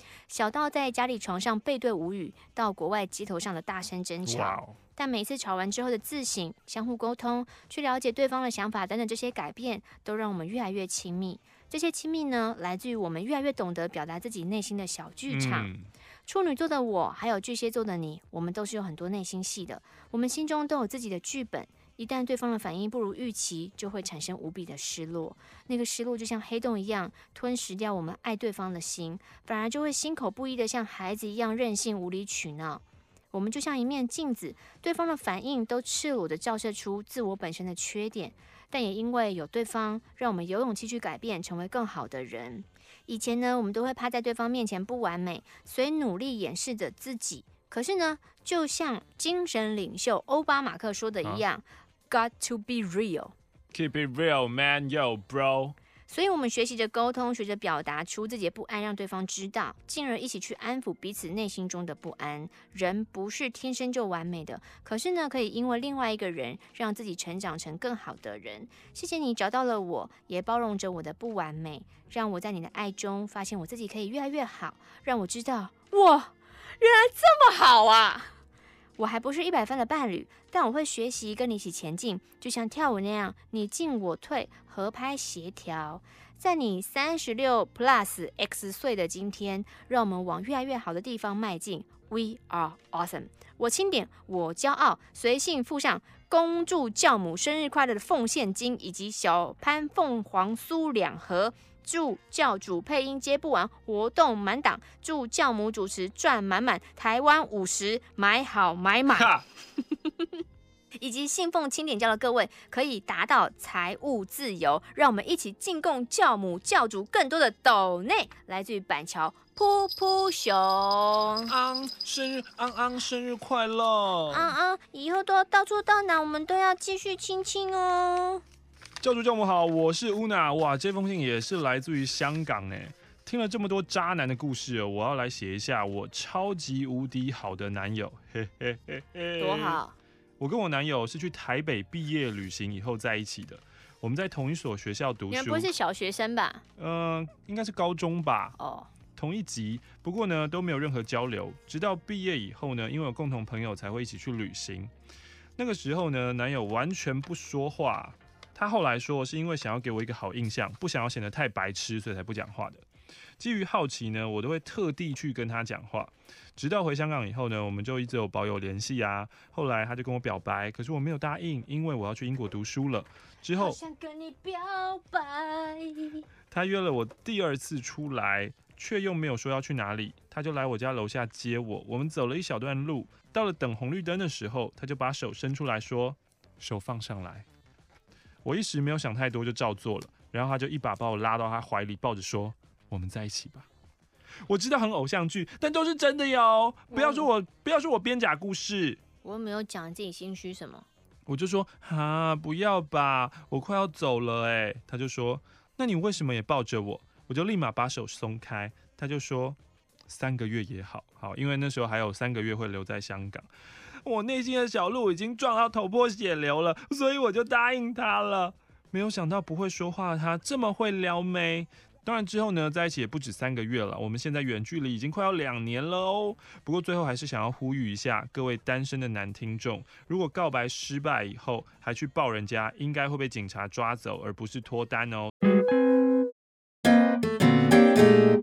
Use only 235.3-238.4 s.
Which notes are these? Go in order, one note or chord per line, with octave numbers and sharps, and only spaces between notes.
G3 G#3 F#4 B4
C4 G#5
A#3 C4 B4 D#5 G5
A3
A#2 D3 B3 C4 F#4
A#3 C4 D4 G4 C#5 G5
A#2 G#3 A3 B3 D#4 G4